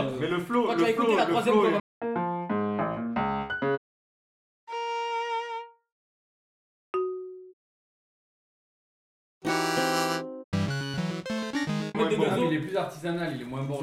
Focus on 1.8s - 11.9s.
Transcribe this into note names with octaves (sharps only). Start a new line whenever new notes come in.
A#3
F3
G#2
A1
A#2
C#2
F#6
C#3
A#4
F#4
E3 D#4 F#4 G4 C#5
C4
G2 E3 G3
C#3 F#6
E3 F#3
A3 C5
C#4 D4 A#6
D#3 G#3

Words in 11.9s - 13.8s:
moins mettre des bon. Ah, mais il est plus artisanal, il est moins bon.